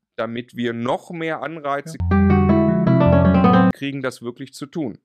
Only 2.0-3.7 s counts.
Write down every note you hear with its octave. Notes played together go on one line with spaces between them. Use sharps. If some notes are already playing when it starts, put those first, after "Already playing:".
Already playing: F2
G3 G4
D3 F#4
G#3 E4
F3
C3 E4
D4
F2
C#4
F#3 C#4
C4
A2 B3
C4